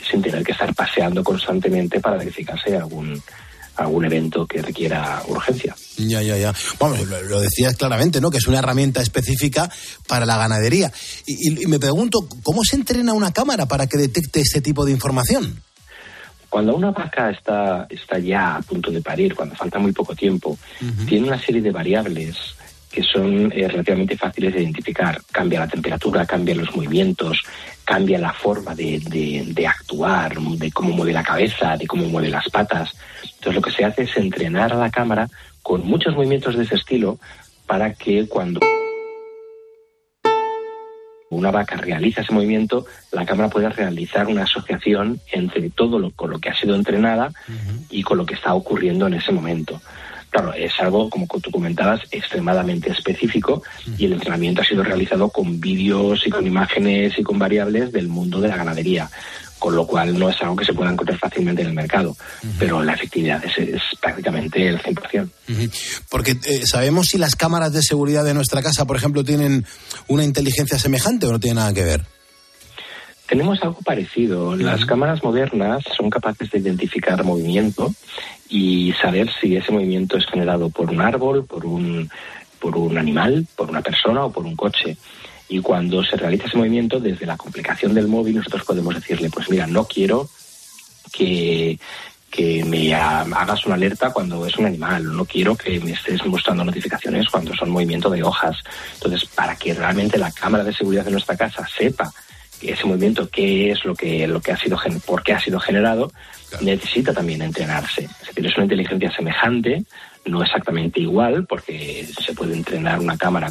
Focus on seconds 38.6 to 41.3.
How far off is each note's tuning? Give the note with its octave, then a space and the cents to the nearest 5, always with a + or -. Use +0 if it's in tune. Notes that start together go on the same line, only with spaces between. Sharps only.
A4 +15
A4 +15